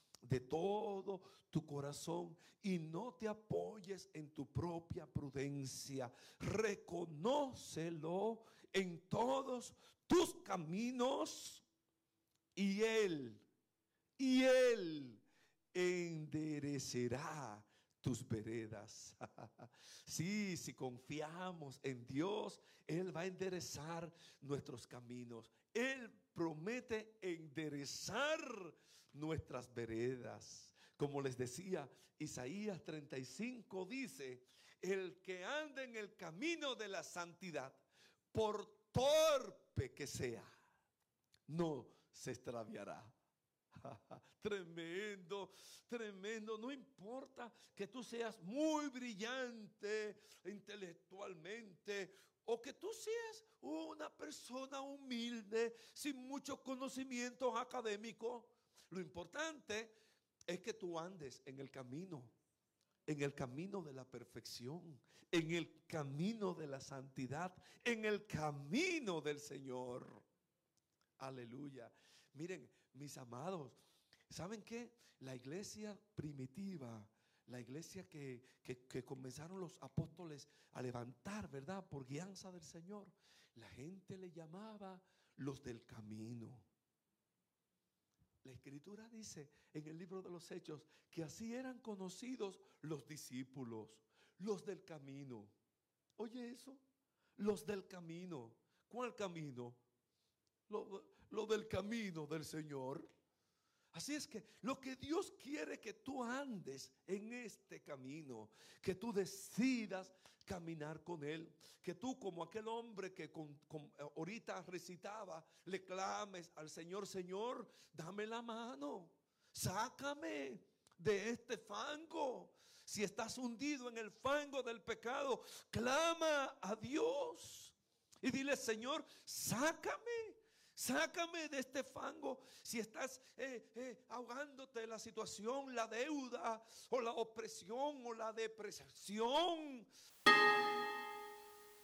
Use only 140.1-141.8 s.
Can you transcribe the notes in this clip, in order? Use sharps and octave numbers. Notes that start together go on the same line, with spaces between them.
G#4 A5 C6 D#6 A#6